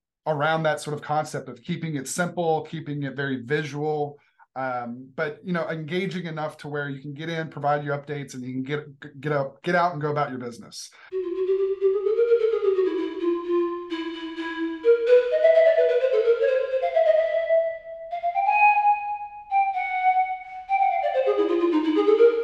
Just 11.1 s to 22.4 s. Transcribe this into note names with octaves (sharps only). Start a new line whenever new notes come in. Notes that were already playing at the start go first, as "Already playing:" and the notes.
F#4
F4
F#4
G4
G4
G4
G#4
A4
A#4
A#4
A4
G#4
G4
F#4
E4
E4
F4
F4
E4
E4
E4
A#4
B4
D#5
E5
E5
D5
B4
B4
C5
A4
A#4
C#5
C5
C5
F5
E5
D#5
E5
F5
F5
G5
G#5
G5
F#5
G5
F#5
F5
D5
C5
G#4
E4
F4
F4
D#4
E4
G#4
A4
A#4